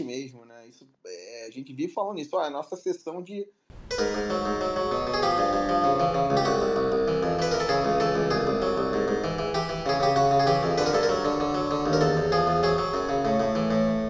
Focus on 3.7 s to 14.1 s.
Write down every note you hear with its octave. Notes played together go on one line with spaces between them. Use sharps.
B4
G#2 A#4
G#2
F#3
G#2
F#3
F#3
B2
B2
G#4
F3 G4
G2
G2
F3
C#3
E3
C#3
C#2
G4
C2 F#4
C2
C2
C2
E3
F2
E3 B4
E3 A#4
A4
C#3 G#4
C#2
E3 A4
C#2
C2 G#4
C2
F#3
C2
G#2
G#2
E3
E3
E3 G4
E3
C#3 G#4
C#3 G4
C#3 F#4
C#3
G#4
E3 G4
F2
D3 B4
A#4
G2 A4
A#4
F#3
D3
D3
F#3
D3
D#2
A#4
E2 A4
E2
F3 G#4
E2
F#3 G#4
F#3
F#2
C#3
A2
A2
E3
A2